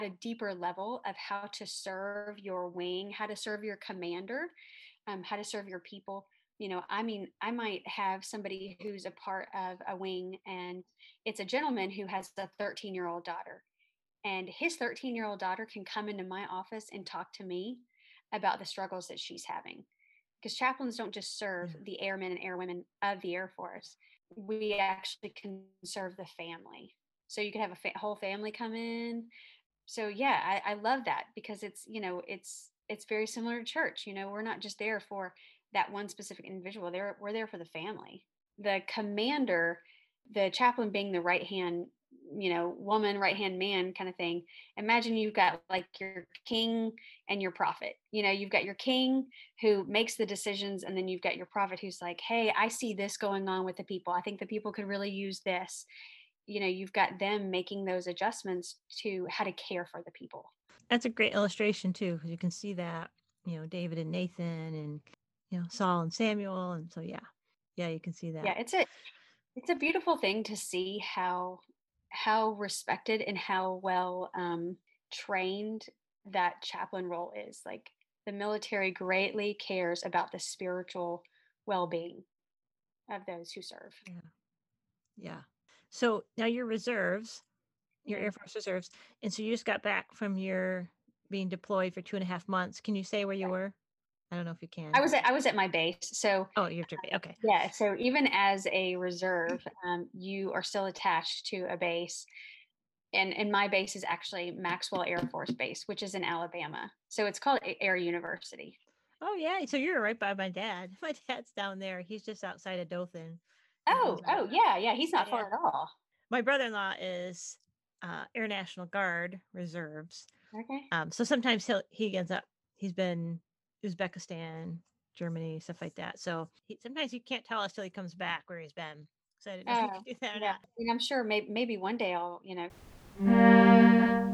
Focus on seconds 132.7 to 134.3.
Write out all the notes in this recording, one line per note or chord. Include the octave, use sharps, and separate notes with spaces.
G3 A#3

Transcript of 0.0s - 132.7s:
a deeper level of how to serve your wing, how to serve your commander, um, how to serve your people. You know, I mean, I might have somebody who's a part of a wing and it's a gentleman who has a 13 year old daughter. And his 13 year old daughter can come into my office and talk to me about the struggles that she's having. Because chaplains don't just serve yeah. the airmen and airwomen of the Air Force, we actually can serve the family. So you could have a fa- whole family come in. So yeah, I, I love that because it's you know it's it's very similar to church. You know, we're not just there for that one specific individual. There we're there for the family. The commander, the chaplain being the right hand you know woman right hand man kind of thing. Imagine you've got like your king and your prophet. You know you've got your king who makes the decisions and then you've got your prophet who's like hey i see this going on with the people. I think the people could really use this. You know you've got them making those adjustments to how to care for the people. That's a great illustration too because you can see that you know david and nathan and you know saul and samuel and so yeah. Yeah you can see that. Yeah it's a it's a beautiful thing to see how how respected and how well um, trained that chaplain role is. Like the military greatly cares about the spiritual well-being of those who serve. Yeah. Yeah. So now your reserves, your Air Force reserves, and so you just got back from your being deployed for two and a half months. Can you say where you yeah. were? I don't know if you can. I was at I was at my base. So oh, you're okay. Yeah. So even as a reserve, um, you are still attached to a base, and and my base is actually Maxwell Air Force Base, which is in Alabama. So it's called Air University. Oh yeah. So you're right by my dad. My dad's down there. He's just outside of Dothan. Oh oh yeah yeah. He's not far at all. My brother-in-law is uh, Air National Guard Reserves. Okay. Um. So sometimes he'll he ends up he's been Uzbekistan, Germany, stuff like that. So he, sometimes you can't tell us till he comes back where he's been. So I didn't know uh, if you could do that yeah. I mean, I'm sure maybe, maybe one day I'll, you know,